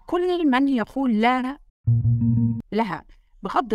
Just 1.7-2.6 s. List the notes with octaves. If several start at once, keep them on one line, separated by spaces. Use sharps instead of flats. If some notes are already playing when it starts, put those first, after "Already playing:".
A#2
A#2
A#3
A#3